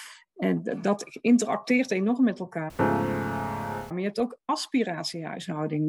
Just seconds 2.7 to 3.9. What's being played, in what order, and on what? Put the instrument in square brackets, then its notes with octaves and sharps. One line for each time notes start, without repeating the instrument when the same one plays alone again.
[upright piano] E2 G#2 C#3 F3 A3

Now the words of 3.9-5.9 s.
Maar je hebt ook aspiratiehuishouding.